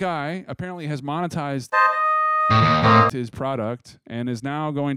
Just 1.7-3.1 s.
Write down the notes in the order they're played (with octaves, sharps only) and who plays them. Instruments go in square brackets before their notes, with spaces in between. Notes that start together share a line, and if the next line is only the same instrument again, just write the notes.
[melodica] C5 D#5 A5
D#5
[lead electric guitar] A2
D#2
[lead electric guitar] A2 [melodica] A#3 C4 D#5